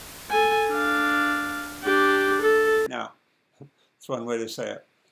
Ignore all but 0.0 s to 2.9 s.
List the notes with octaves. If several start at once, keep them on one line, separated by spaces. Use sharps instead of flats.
A4 G#5
D4 F5
D4 G4
A4